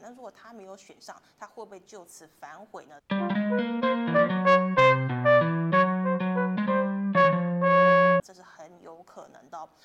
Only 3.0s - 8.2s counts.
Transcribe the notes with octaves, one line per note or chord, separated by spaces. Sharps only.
G3
F4
G3
G#3
B4
A#3
A#3 C5
E3
D5
F3
F#3
C#5
C3 C5
B2
D5
E3
F#3 C#5
C5
F#3
B4
G#3
G3 C5
F3 C#5
E3
F3
C#5